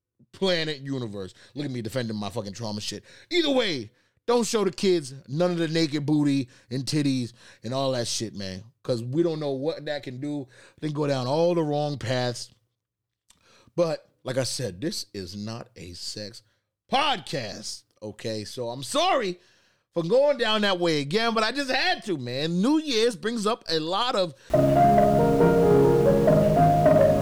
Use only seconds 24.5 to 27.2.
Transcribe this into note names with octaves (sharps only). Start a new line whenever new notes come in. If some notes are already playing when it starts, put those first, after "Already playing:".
C#2 D#5
F5
G#3
D#5
C#3
A#4
F3 A#4
G#4
C#2
A#4
G#3
C#5
G#1 D#5
G#1 F5
G#2 D#5
C#5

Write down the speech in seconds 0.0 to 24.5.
planet universe. Look at me defending my fucking trauma shit. Either way, don't show the kids none of the naked booty and titties and all that shit, man. Because we don't know what that can do. Then go down all the wrong paths. But like I said, this is not a sex podcast. Okay, so I'm sorry for going down that way again, but I just had to, man. New Year's brings up a lot of,